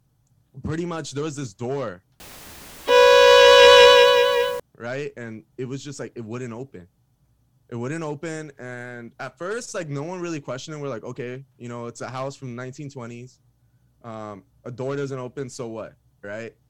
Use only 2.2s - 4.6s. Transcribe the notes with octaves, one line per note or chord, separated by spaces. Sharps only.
B4 C#5